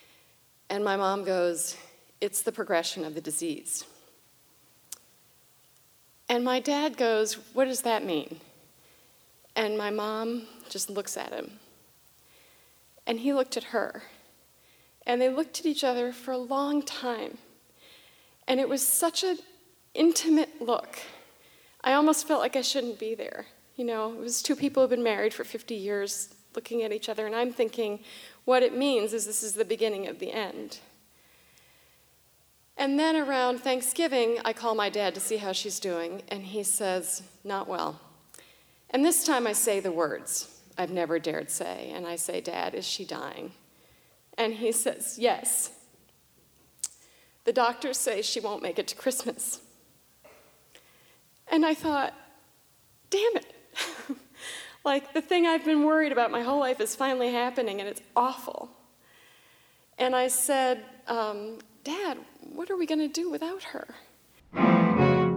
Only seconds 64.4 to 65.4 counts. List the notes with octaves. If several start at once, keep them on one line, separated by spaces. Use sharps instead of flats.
E3 F3 G3 A3 B3 C4
F2 C#3 F#4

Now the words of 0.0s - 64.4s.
And my mom goes, it's the progression of the disease. And my dad goes, What does that mean? And my mom just looks at him. And he looked at her. And they looked at each other for a long time. And it was such an intimate look. I almost felt like I shouldn't be there. You know, it was two people who've been married for 50 years looking at each other, and I'm thinking, what it means is this is the beginning of the end. And then around Thanksgiving, I call my dad to see how she's doing, and he says, Not well. And this time I say the words I've never dared say, and I say, Dad, is she dying? And he says, Yes. The doctors say she won't make it to Christmas. And I thought, Damn it. like the thing I've been worried about my whole life is finally happening, and it's awful. And I said, um, Dad, what are we going to do without her?